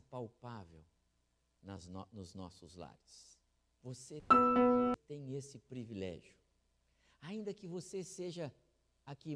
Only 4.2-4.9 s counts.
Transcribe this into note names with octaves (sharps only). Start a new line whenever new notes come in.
B3 E6
B3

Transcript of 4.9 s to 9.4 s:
tem esse privilégio ainda que você seja aqui